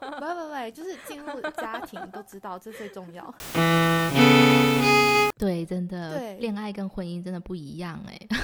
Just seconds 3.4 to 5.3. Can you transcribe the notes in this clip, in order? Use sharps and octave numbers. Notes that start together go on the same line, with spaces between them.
E3
C#3 B3 A4
G#4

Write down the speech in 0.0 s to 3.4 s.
不不不，就是进入家庭都知道这最重要。